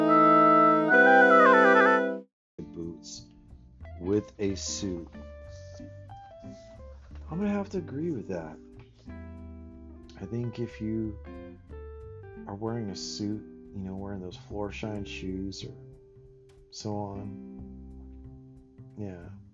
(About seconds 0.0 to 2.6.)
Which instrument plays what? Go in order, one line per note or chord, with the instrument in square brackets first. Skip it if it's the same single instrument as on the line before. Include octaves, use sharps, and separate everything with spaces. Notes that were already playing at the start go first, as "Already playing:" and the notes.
Already playing: [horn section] E3 A3 D#4
[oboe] E5
[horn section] G3 C4 E4 B4 [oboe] F#5
[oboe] G5
F#5
E5
D#5
C5
A4
G4
A4
G4
A4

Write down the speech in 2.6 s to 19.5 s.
boots with a suit. I'm going to have to agree with that. I think if you are wearing a suit, you know, wearing those floor shine shoes or so on, yeah.